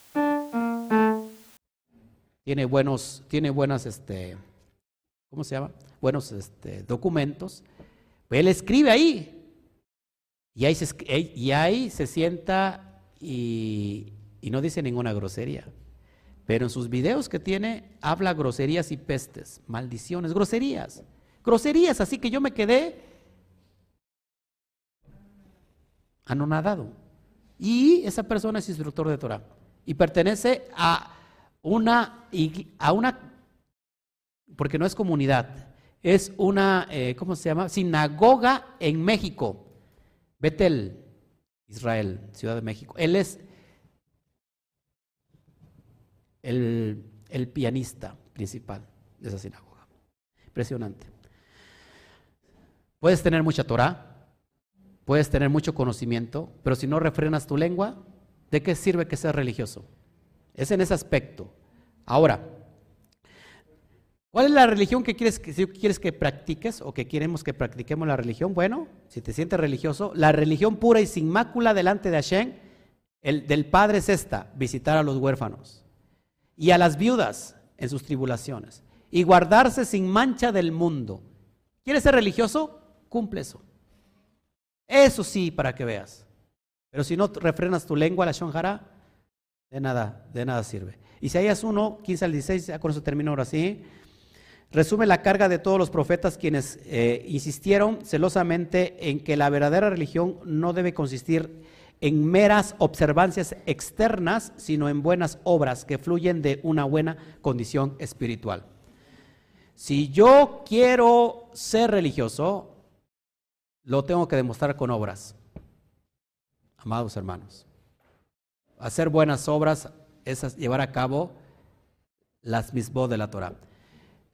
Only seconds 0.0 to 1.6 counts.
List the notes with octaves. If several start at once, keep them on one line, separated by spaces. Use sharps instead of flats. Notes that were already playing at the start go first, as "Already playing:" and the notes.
D4
A#3
A3